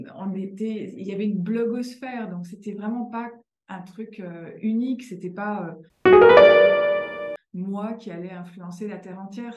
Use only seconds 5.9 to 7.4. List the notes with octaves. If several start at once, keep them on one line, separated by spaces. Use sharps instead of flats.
F#4
G#4
A#4
B4
D5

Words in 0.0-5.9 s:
y avait une blogosphère, donc c'était vraiment pas un truc euh, unique. C'était pas euh,